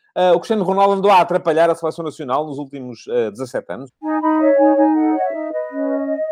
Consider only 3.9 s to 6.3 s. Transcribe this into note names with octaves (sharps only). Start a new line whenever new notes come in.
D#4 G#5
D#4 B5
C#5 E5
D#4 G#5
D#4 G#5
A4 F#5
C#5 D#5
E5
D#4
B4 D#5
C#4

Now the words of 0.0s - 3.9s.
uh, o Cristiano Ronaldo andou a atrapalhar a seleção nacional nos últimos uh, 17 anos,